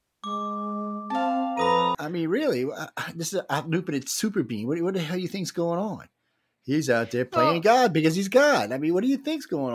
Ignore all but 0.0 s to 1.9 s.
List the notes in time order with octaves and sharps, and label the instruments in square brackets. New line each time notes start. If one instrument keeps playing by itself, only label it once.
[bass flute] G#3 [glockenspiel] D6
[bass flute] C4 [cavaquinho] F5 A5
[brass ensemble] F2 A4 A#5 [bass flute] B4 [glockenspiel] B5 D#6 D#7